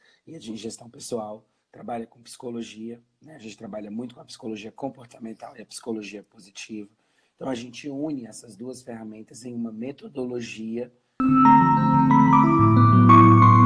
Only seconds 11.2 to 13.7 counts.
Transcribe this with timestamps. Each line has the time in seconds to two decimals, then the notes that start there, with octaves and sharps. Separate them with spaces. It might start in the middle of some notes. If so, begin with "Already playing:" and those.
Already playing: C4 E6
11.29 D3
11.45 A3 A#5
11.61 F3
11.77 C4
11.94 D3
12.10 A3 B5
12.27 F3
12.33 D6
12.44 E4
12.59 A2
12.76 B3
12.93 F#3
13.09 E4 C#6
13.25 A2
13.42 B3 C6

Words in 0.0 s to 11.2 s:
e de gestão pessoal, trabalha com psicologia, né? a gente trabalha muito com a psicologia comportamental e a psicologia positiva. Então a gente une essas duas ferramentas em uma metodologia